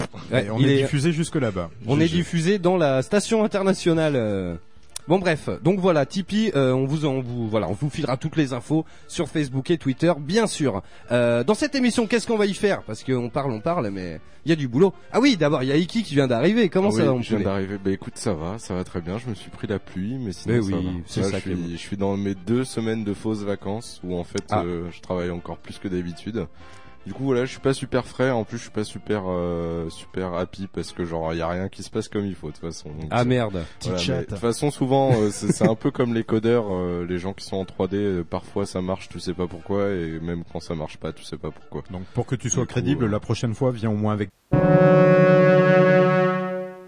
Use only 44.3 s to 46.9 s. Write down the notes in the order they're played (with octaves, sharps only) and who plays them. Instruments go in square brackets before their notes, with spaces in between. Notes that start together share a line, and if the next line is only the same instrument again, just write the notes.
[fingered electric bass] D3 D#3 F3 [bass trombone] F#3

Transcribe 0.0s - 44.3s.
Ouais, on il est, est- diffusé jusque là-bas. on est GG. diffusé dans la station internationale. euh. Bon bref, donc voilà Tipeee, euh, on vous on vous voilà, on vous filera toutes les infos sur Facebook et Twitter, bien sûr. Euh, dans cette émission, qu'est-ce qu'on va y faire? Parce qu'on parle, on parle, mais il y a du boulot. Ah oui, d'abord il y a Iki qui vient d'arriver. Comment Ah ça oui, va mon Je viens d'arriver. Bah écoute, ça va, ça va très bien. Je me suis pris la pluie, mais sinon Mais ça oui, va. c'est Là, ça je suis, je suis dans mes deux semaines de fausses vacances où en fait Ah. euh, je travaille encore plus que d'habitude. Du coup voilà, je suis pas super frais. En plus, je suis pas super euh, super happy parce que genre y a rien qui se passe comme il faut de toute façon. Donc, Ah merde. voilà. De toute façon, souvent euh, c'est c'est un peu comme les codeurs, euh, les gens qui sont en 3D. euh, parfois ça marche, tu sais pas pourquoi, et même quand ça marche pas, tu sais pas pourquoi. Donc pour que tu sois Du crédible, euh, la prochaine fois, viens au moins avec